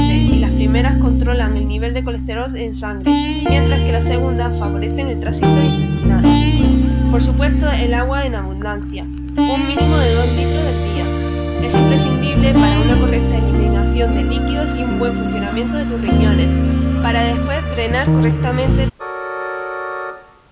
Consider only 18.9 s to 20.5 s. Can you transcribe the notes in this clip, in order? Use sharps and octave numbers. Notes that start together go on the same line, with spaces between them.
F#4 A4 A#4 C#5 D5 D#6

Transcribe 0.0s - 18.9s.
y las primeras controlan el nivel de colesterol en sangre, mientras que las segundas favorecen el tránsito intestinal. Por supuesto, el agua en abundancia, un mínimo de 2 litros al día. Es imprescindible para una correcta eliminación de líquidos y un buen funcionamiento de tus riñones, para después drenar correctamente